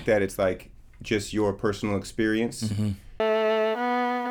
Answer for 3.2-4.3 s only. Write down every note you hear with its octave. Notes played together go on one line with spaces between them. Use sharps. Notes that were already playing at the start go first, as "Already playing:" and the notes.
Already playing: A3
B3